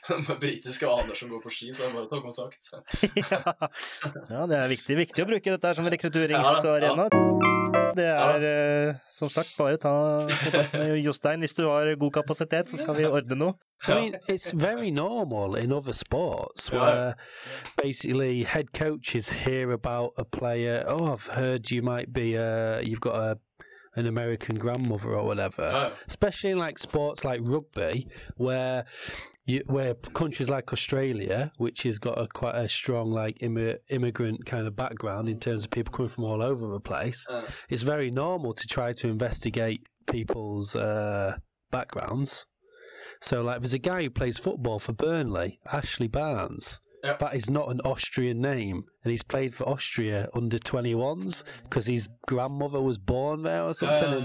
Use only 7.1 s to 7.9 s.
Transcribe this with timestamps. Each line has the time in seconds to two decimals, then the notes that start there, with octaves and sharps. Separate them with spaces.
7.12 A2 F#3 D#4 C#5
7.41 C6 D6 E6
7.74 C5 D5 E5